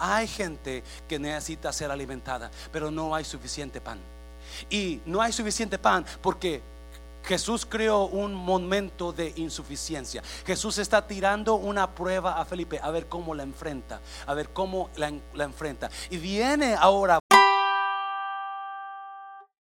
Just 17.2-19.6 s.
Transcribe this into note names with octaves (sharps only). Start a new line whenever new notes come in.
G4 B5